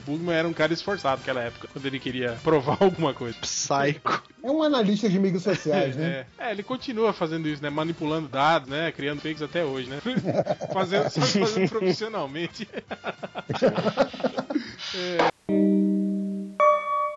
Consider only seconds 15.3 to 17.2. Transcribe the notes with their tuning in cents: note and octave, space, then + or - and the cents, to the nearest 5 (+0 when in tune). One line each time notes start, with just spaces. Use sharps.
G3 +0 D#4 +0
D5 +30 C#6 +35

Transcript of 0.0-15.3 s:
Bugman era um cara esforçado naquela época, quando ele queria provar alguma coisa. Psycho. É um analista de mídias sociais, né? É, é, ele continua fazendo isso, né? Manipulando dados, né? Criando fakes até hoje, né? fazendo, só fazendo profissionalmente. É,